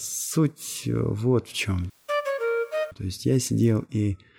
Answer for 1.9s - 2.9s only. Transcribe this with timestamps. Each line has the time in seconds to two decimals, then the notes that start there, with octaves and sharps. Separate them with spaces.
2.09 D5
2.25 C#5
2.40 A#4
2.72 D#5